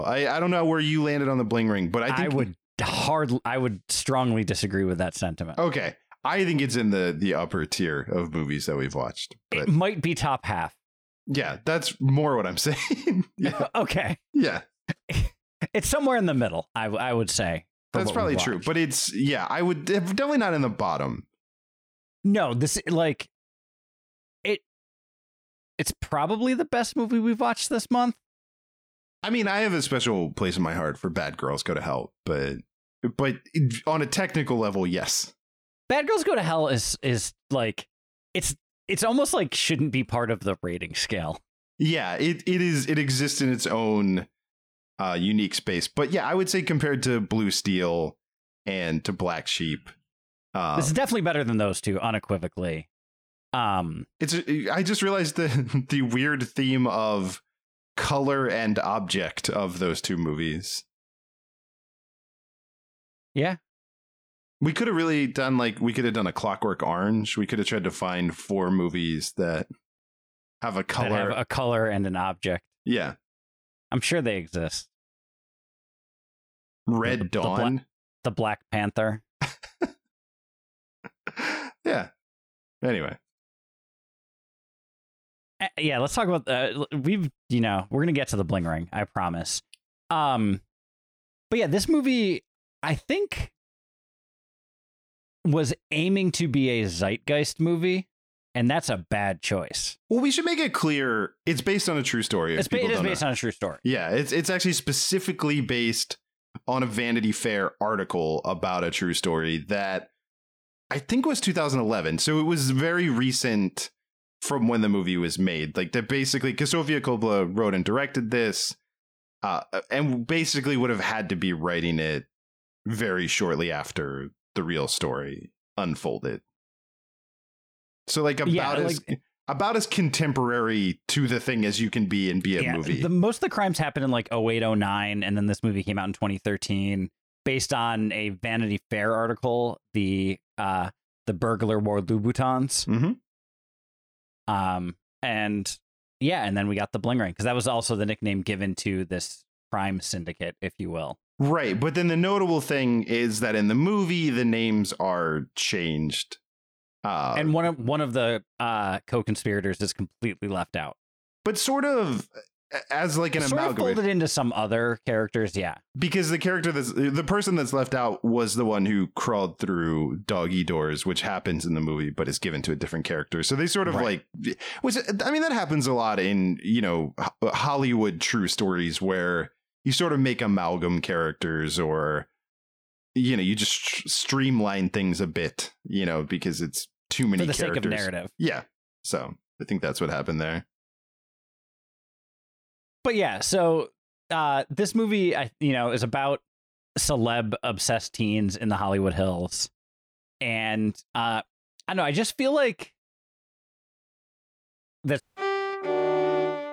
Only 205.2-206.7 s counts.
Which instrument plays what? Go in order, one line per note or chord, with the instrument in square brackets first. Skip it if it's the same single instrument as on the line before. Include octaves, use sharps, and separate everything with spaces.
[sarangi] G4
[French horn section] D#3 F#4 [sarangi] D4